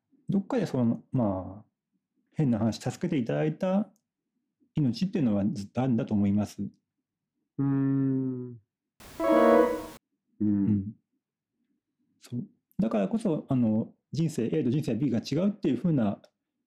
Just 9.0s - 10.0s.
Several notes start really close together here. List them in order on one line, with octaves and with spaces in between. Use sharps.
E4 C#5 D#4 A#3 B4